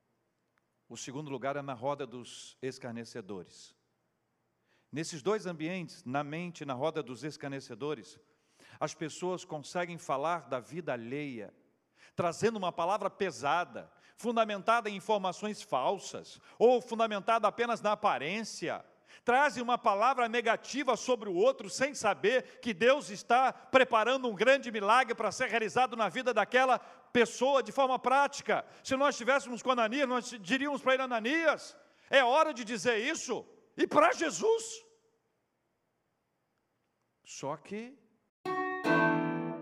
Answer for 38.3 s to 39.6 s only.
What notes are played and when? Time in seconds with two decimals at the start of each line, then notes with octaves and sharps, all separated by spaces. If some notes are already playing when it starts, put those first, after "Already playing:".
38.45 F#4
38.84 D#3 E3 A3 B3 D4 E4